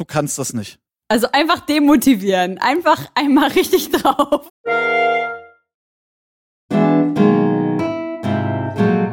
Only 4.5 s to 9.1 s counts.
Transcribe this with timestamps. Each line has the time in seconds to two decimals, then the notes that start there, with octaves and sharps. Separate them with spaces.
4.66 E2 A#4 F5
6.70 E3 F3 G#3 B3 D4 F#4
7.15 B2 D#3 F#3 G#3 A#3
7.79 E4
8.23 G#2 C3 E4 F4
8.76 A#2 F3 F#3 G#3 G4 A4